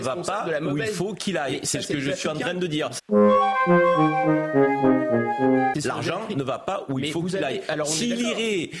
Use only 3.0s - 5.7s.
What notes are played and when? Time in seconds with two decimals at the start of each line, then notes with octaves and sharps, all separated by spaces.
3.10 G#3 C5
3.25 C#6
3.39 G5
3.54 C5
3.67 F3 C5
3.82 C#6
3.96 D#3 G5
4.11 C5
4.25 D#3 D#4
4.40 D#5
4.54 C#3 G#4
4.68 G#5
4.82 C3 D#4
4.96 D#5
5.11 A#2 G#4
5.26 G#5
5.39 C3 G#4
5.54 G5